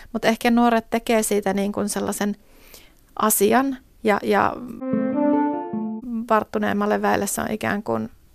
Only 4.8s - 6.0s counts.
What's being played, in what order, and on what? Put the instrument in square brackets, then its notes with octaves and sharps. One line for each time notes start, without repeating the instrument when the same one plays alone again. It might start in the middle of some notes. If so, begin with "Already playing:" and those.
Already playing: [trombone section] C4
[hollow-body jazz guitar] A3
[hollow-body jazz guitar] C4 [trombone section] D4
[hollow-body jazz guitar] A4
F4
A3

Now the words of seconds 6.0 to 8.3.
varttuneemmalle väelle se on ikään kuin